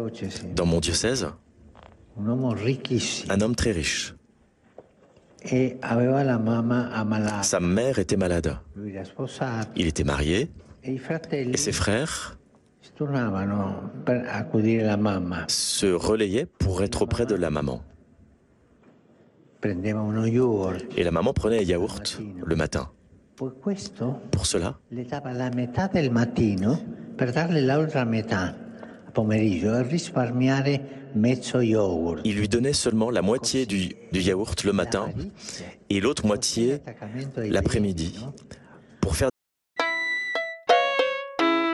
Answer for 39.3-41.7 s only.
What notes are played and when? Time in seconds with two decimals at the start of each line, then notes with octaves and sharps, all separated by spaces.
39.79 E4 B6
40.35 E5
40.69 B4 C#5 D#5 F5
40.99 C5
41.39 C#3 E4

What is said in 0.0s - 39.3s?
dans mon diocèse, un homme très riche. Sa mère était malade. Il était marié et ses frères se relayaient pour être auprès de la maman. Et la maman prenait un yaourt le matin. Pour cela, Il lui donnait seulement la moitié du, yaourt le matin et l'autre moitié l'après-midi pour faire